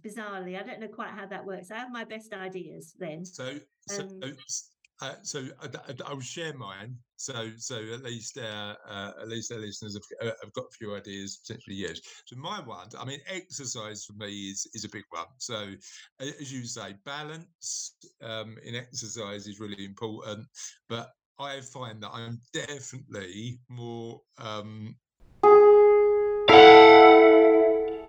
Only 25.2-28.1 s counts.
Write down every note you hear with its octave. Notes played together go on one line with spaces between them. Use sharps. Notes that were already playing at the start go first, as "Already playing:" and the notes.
G#4
E4 A4 F5 F#5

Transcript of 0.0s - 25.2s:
Bizarrely i don't know quite how that works. I have my best ideas then. So, so, Um, s- uh, so I, I, I will share mine. So, so at least, uh, uh, at least our listeners have, uh, have got a few ideas potentially. Yes. So my one, I mean, exercise for me is is a big one. So, as you say, balance um, in exercise is really important. But I find that I'm definitely more um,